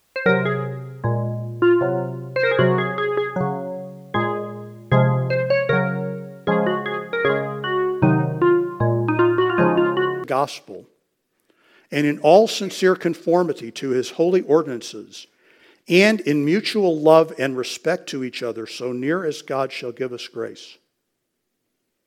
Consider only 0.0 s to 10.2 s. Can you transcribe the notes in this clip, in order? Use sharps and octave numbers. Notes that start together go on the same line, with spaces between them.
C5
C3 F#3 A#4
G#4
A#2 G#3
F4
C3 F#3
C5
A#4
G#4
C3 F#3 F#4
G#4
G#4
G#4
C#3 F#3
A#2 G#3 G#4
C3 F3 G#3 G#4
C5
C#5
C#3 F#3 A#4
C#3 F3 G#3 G#4
F#4
G#4
A#4
C#3 G#3 G#4
F#4
C3 D#3 F#3 D#4
F4
A#2 G#3
D#4
F4
F#4
F4
C#3 F3 G#3 D#4
F4
F#4